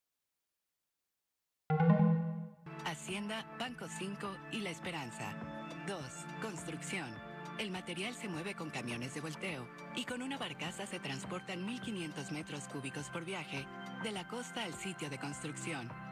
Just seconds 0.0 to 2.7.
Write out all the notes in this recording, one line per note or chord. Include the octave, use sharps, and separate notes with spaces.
D#3
E3
G#3
E3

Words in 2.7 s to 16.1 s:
Hacienda, Banco 5 y La Esperanza. 2. Construcción. El material se mueve con camiones de volteo y con una barcaza se transportan 1.500 metros cúbicos por viaje de la costa al sitio de construcción.